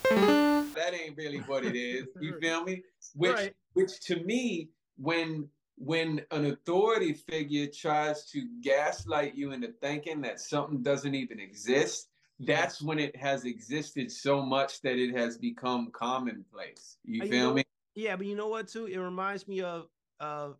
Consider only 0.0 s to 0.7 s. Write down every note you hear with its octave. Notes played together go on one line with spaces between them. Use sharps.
C5
A3
G3
G#4
D4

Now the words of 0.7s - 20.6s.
that ain't really what it is you feel me which Right. which to me when when an authority figure tries to gaslight you into thinking that something doesn't even exist that's when it has existed so much that it has become commonplace you Uh, you feel know- me Yeah, but you know what too? It reminds me of uh